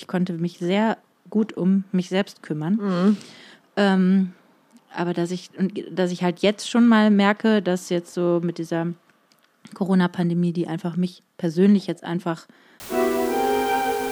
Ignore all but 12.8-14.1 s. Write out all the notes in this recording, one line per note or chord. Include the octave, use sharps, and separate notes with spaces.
B3 E4 F#4 G4 E5
C4 G#4 A#4 G5